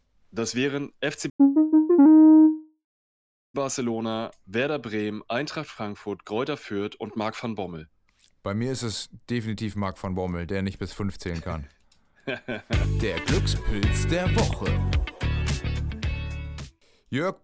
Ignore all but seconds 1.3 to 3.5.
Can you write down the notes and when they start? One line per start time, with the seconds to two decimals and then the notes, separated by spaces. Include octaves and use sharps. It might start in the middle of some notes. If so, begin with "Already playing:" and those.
1.39 C#4
1.56 D#4
1.73 D#4
1.89 F4
1.98 C#4
2.05 D#4